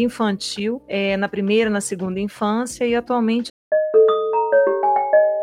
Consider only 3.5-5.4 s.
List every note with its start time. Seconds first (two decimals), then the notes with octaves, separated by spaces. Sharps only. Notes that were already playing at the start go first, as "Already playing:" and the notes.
3.72 D#5
3.94 A4
4.08 D#6
4.33 A#5
4.52 C#5
4.67 G4
4.83 G#5
4.96 G5
5.13 D#5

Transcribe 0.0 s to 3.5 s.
infantil infantil, é, na primeira, na segunda infância, e atualmente